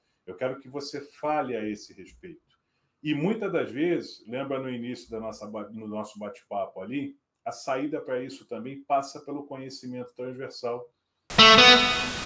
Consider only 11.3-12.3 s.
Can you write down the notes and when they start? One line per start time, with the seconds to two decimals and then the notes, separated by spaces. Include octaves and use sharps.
11.39 A3
11.58 B3